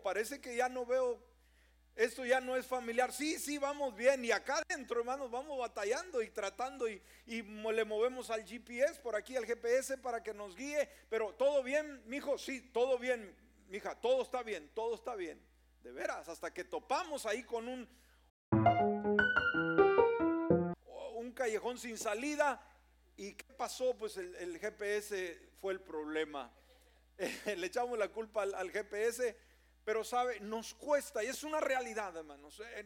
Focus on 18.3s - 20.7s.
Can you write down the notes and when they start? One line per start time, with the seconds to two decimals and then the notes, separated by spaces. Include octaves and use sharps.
18.52 A2
18.66 F5
18.79 G#3
19.04 G#3
19.19 F#6
19.36 F6
19.54 E3
19.78 G4
19.98 A#4
20.20 E4
20.50 F3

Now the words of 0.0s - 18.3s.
Parece que ya no veo esto ya no es familiar. Sí, sí, vamos bien. Y acá adentro, hermanos, vamos batallando y tratando y, le movemos al GPS, por aquí al GPS para que nos guíe. Pero todo bien, mijo, sí, todo bien, mija, todo está bien, todo está bien. De veras, hasta que topamos ahí con un,